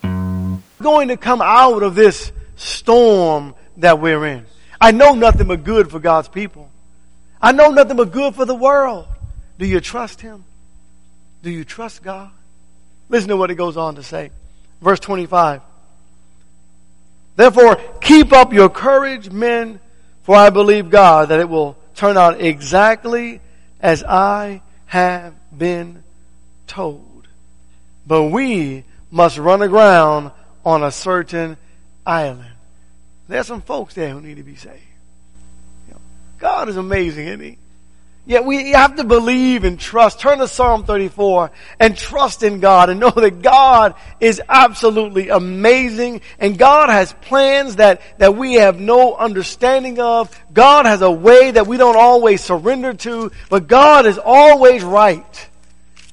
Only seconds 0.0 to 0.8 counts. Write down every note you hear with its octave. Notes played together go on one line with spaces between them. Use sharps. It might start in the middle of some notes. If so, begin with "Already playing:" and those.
F#2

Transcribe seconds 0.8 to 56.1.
going to come out of this storm that we're in? I know nothing but good for God's people. I know nothing but good for the world. Do you trust Him? Do you trust God? Listen to what it goes on to say. Verse 25. Therefore, keep up your courage, men, for I believe God that it will turn out exactly as I have been told. But we must run aground on a certain island. There's some folks there who need to be saved. God is amazing, isn't He? Yet we have to believe and trust. Turn to Psalm 34 and trust in God and know that God is absolutely amazing and God has plans that, that we have no understanding of. God has a way that we don't always surrender to, but God is always right.